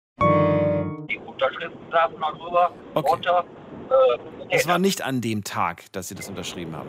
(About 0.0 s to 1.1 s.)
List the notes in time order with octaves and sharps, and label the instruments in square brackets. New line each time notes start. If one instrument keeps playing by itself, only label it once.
[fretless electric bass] G2 F3 [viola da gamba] D3 D#3 [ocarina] D5 [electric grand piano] C#6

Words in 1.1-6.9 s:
Die Unterschriften saßen noch drüber. Okay. Unter, äh, das war nicht an dem Tag, dass Sie das unterschrieben haben.